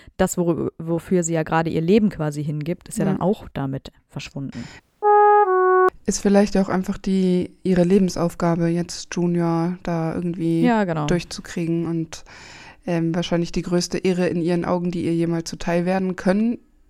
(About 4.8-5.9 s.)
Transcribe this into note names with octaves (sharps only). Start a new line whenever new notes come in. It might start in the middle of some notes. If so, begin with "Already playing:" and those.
G#4
F#4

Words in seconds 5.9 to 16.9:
Ist vielleicht auch einfach die ihre Lebensaufgabe, jetzt Junior da irgendwie Ja, genau. durchzukriegen und ähm, wahrscheinlich die größte Ehre in ihren Augen, die ihr jemals zuteil werden können